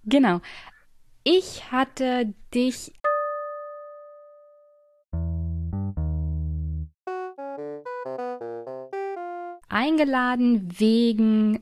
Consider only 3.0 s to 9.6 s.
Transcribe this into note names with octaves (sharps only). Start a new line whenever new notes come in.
D5 D#6 A6
E2
G2
D#2
F#4
C#4
D3
B4
C3
B3
A#2
C3
G4
F4